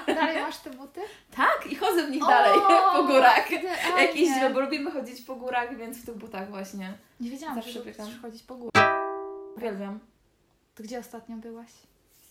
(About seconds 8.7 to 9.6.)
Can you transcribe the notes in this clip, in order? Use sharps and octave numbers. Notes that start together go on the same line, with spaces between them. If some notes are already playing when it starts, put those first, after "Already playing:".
E4 G4 D#5 E5